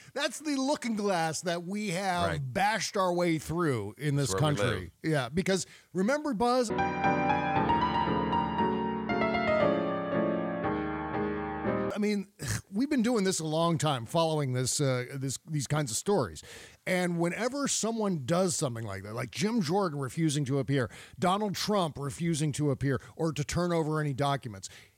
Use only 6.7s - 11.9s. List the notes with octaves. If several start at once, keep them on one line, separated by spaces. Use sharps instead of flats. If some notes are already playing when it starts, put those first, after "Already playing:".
Already playing: F2 D3 F#3 B3
G5
F2 D3 F#3 B3 G5
G#5
D#2 C#3 F3 A3 A5
A#5
B5
A#5
D#2 C#3 F3 A3
A#5
C#3 F#3 A3 A#5
C#3 F#3 A3 F5
E5
F5
D#5
A2 F3 G#3 C#4 D5
A2 F3 G#3 C#4
D#2 D#3 G#3
D#2 D#3 G#3
A#2 G3 C4 D#4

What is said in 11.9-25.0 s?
I mean, we've been doing this a long time, following this uh, this these kinds of stories. And whenever someone does something like that, like Jim Jordan refusing to appear, Donald Trump refusing to appear or to turn over any documents,